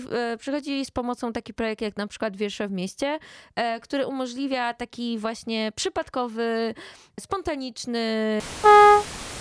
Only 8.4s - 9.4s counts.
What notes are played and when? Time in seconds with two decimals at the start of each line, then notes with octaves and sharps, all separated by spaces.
8.65 G#4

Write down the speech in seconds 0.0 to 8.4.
e, przychodzi z pomocą taki projekt jak na przykład Wiersze w mieście, e, który umożliwia taki właśnie przypadkowy, spontaniczny